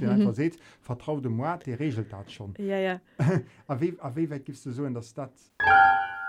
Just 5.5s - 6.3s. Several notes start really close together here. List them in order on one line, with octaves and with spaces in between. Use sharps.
G#6 A5 G5 F6 F#6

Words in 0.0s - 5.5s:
den einfach seht vertraut dem Mord die regelt das schon. Ja ja. Aber wie, aber wie weit gibst du so in der Stadt